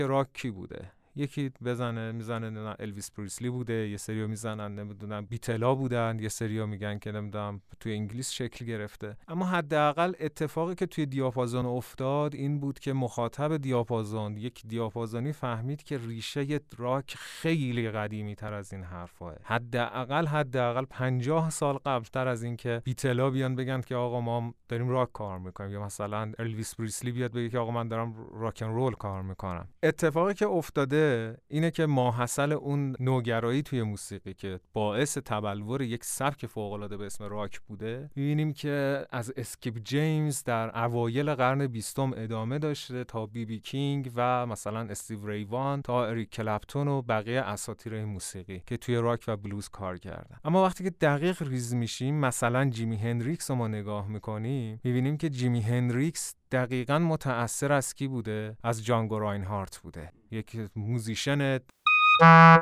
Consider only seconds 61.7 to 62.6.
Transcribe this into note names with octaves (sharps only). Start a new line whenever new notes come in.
D#6
E3